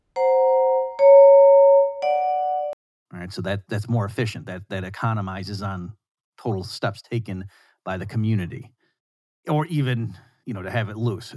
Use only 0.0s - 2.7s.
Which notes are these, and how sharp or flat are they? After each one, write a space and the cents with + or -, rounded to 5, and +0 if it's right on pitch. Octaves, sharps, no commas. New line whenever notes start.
C5 +0 F#5 +0 A#5 +0
C#5 +0 A#5 -25
D5 +0 F#5 +0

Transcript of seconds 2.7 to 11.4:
All right. So that that's more efficient. That that economizes on total steps taken by the community. Or even you know, to have it loose.